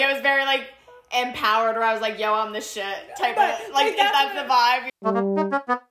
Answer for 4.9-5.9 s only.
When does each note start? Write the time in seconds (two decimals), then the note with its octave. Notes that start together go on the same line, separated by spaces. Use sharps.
5.04 G3 A3
5.14 A#3
5.37 D#4
5.52 C#4
5.68 B3